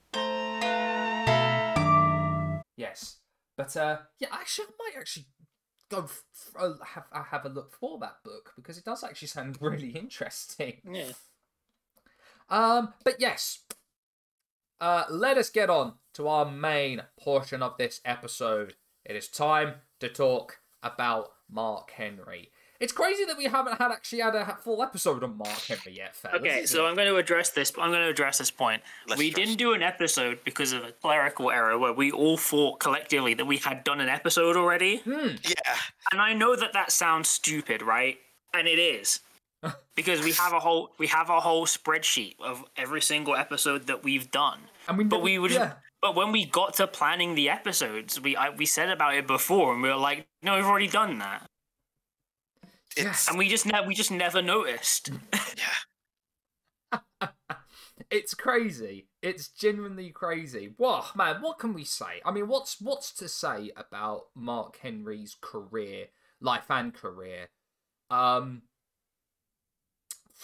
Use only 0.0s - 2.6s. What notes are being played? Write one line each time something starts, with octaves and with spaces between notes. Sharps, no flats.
A3 C5 A#5
F4 B4
B2 E4 A4 E5 F5
F#2 D#3 D4 D6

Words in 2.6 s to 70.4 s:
Yes. But uh, yeah. Actually, I might actually go f- f- uh, have have a look for that book because it does actually sound really interesting. Yeah. Um, but yes, uh, let us get on to our main portion of this episode. It is time to talk about Mark Henry. It's crazy that we haven't had actually had a full episode on Mark Henry yet, fellas. Okay, so? I'm going to address this. I'm going to address this point. Let's we didn't do an episode because of a clerical error where we all thought collectively that we had done an episode already. Hmm. Yeah, And I know that that sounds stupid, right? And it is. because we have a whole we have a whole spreadsheet of every single episode that we've done. and we But we would yeah. but when we got to planning the episodes, we I, we said about it before and we were like, no, we've already done that. It's And we just ne- we just never noticed. yeah. It's crazy. It's genuinely crazy. Whoa, man, what can we say? I mean, what's what's to say about Mark Henry's career, life and career? Um